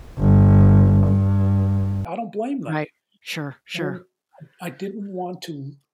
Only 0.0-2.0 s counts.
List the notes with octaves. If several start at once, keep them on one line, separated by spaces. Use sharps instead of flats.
G1
G2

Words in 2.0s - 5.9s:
I don't blame them. Right. Sure, sure. And I didn't want to